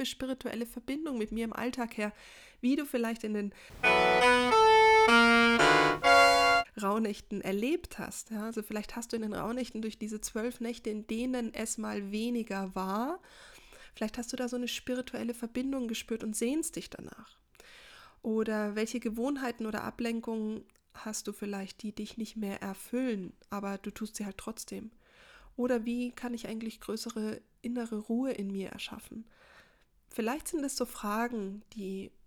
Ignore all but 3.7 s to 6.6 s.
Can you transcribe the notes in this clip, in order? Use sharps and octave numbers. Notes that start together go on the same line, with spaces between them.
E3 F#3 B3 A4 B4
B3
A4
A#3
D3 D#3 F4 F#4 G#4 B4
C#4 B4 C#5 F5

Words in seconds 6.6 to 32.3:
Rauhnächten erlebt hast. Ja? Also vielleicht hast du in den Rauhnächten durch diese zwölf Nächte, in denen es mal weniger war, Vielleicht hast du da so eine spirituelle Verbindung gespürt und sehnst dich danach. Oder welche Gewohnheiten oder Ablenkungen hast du vielleicht, die dich nicht mehr erfüllen, aber du tust sie halt trotzdem? Oder wie kann ich eigentlich größere innere Ruhe in mir erschaffen? Vielleicht sind es so Fragen, die